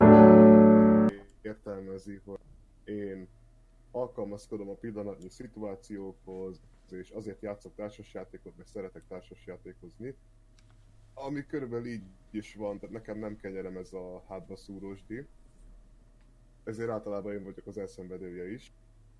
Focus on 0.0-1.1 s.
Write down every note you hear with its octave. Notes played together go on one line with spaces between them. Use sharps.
A2 F#3 A3 D4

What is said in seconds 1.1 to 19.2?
értelmezi, hogy én alkalmazkodom a pillanatnyi szituációkhoz, és azért játszok társasjátékot, mert szeretek társasjátékozni. Ami körülbelül így is van, tehát nekem nem kenyerem ez a hátba szúrósdi. Ezért általában én vagyok az elszenvedője is.